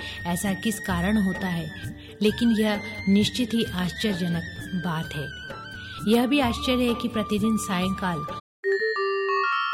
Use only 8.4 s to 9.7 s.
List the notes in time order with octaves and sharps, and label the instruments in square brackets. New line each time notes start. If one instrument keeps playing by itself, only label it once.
[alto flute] G4 [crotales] A#6
[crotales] A6
[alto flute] A4 [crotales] A#6
[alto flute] G4 [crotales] D6
[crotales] C#6
D6
F6
E6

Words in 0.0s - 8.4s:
ऐसा किस कारण होता है? लेकिन यह निश्चित ही आश्चर्यजनक बात है। यह भी आश्चर्य है कि प्रतिदिन सायंकाल